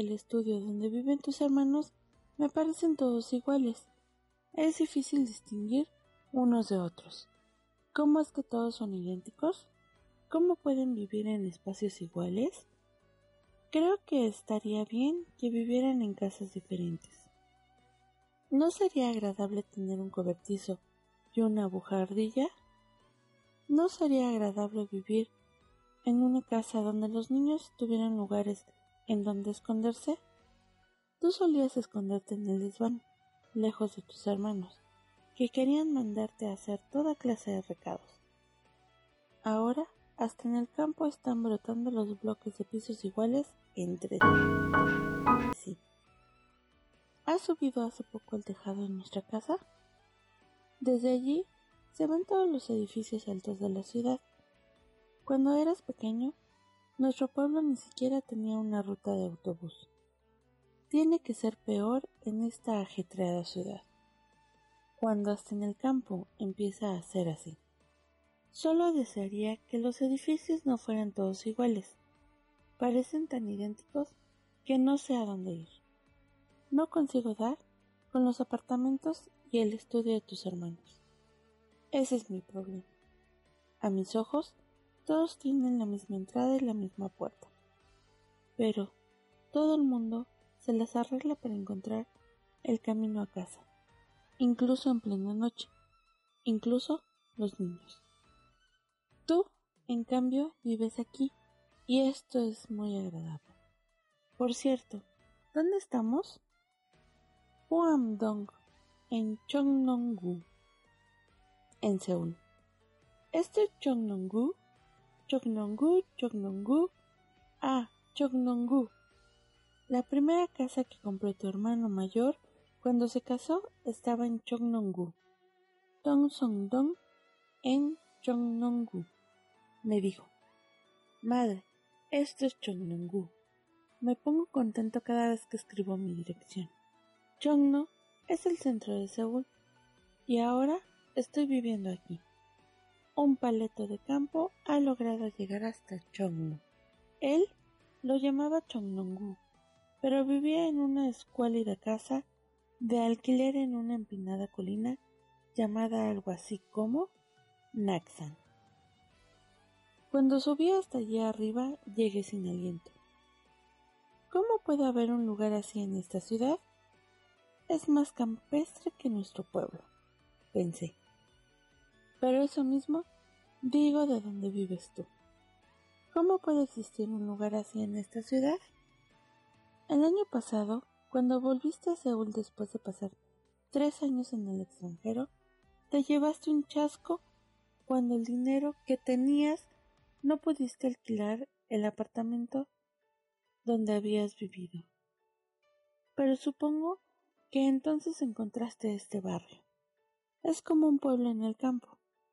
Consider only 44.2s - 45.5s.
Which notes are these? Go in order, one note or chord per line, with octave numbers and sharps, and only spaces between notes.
F#1 F#2 D#3 G#3 B3 C#6 F#6
F#2 D#3 G#3 C#6 F#6
D#2 C#3 B3 B5 D#6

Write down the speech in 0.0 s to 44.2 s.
el estudio donde viven tus hermanos me parecen todos iguales. Es difícil distinguir unos de otros. ¿Cómo es que todos son idénticos? ¿Cómo pueden vivir en espacios iguales? Creo que estaría bien que vivieran en casas diferentes. ¿No sería agradable tener un cobertizo y una bujardilla? ¿No sería agradable vivir en una casa donde los niños tuvieran lugares en donde esconderse? Tú solías esconderte en el desván, lejos de tus hermanos, que querían mandarte a hacer toda clase de recados. Ahora, hasta en el campo están brotando los bloques de pisos iguales entre